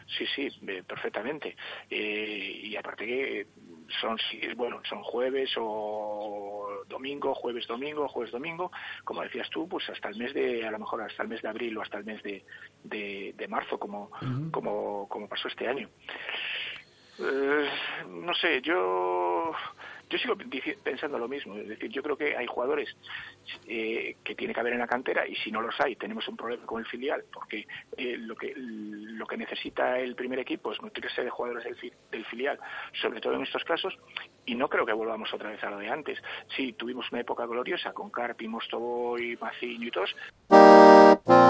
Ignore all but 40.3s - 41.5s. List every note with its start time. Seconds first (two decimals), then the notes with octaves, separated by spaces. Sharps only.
40.51 G3 A#3 D#4 G4
41.28 A#2 F3 C4 F4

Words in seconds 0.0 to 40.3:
Sí, sí, eh, perfectamente. Eh, y aparte que son, bueno, son jueves o domingo, jueves, domingo, jueves, domingo, como decías tú, pues hasta el mes de, a lo mejor hasta el mes de abril o hasta el mes de, de, de marzo, como, como, como pasó este año. Eh, no sé, yo yo sigo pensando lo mismo. Es decir, yo creo que hay jugadores eh, que tiene que haber en la cantera y si no los hay, tenemos un problema con el filial porque eh, lo que lo que necesita el primer equipo es nutrirse de jugadores del, del filial, sobre todo en estos casos. Y no creo que volvamos otra vez a lo de antes. Sí, tuvimos una época gloriosa con Carpi, Mostoboy, Maciño y todos,